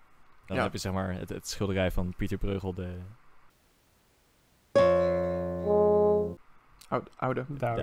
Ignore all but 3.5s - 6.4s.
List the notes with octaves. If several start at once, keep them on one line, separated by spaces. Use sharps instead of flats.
F2 C#5
G#3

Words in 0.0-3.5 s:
Dan Ja. heb je zeg maar het, het schilderij van Pieter Breugel, de,